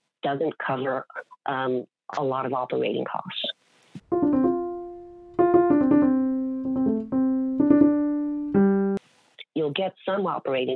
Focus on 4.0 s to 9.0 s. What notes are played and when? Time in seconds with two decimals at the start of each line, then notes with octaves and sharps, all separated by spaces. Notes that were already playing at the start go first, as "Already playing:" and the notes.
4.12 F4
4.22 D4
4.33 C4
4.44 F4
5.39 F4
5.54 F4
5.70 D4
5.81 C4
5.91 D4
6.02 C4
6.65 C4
6.76 C4
6.86 A3
7.12 C4
7.60 D4
7.70 D4
7.81 D4
8.54 G3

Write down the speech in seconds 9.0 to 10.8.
You'll get some operating